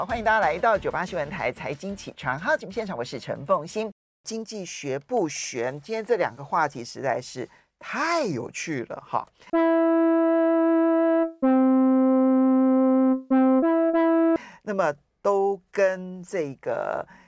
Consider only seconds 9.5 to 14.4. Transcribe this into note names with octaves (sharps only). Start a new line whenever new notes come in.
E4
C4
C4
E4
E4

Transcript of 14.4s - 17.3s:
那么都跟这个，